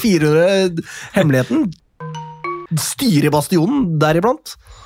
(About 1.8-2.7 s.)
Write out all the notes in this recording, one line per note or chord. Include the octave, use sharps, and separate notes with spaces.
D#3
A#5
F4